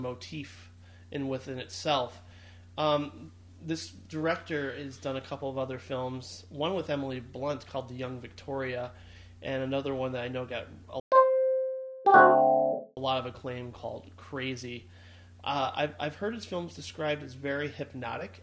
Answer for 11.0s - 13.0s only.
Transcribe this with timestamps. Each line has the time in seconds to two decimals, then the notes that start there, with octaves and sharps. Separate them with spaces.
11.12 C5
12.06 G4
12.14 D3 A3 C4 F#4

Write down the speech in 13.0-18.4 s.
lot of acclaim called Crazy. Uh, I've, I've heard his films described as very hypnotic,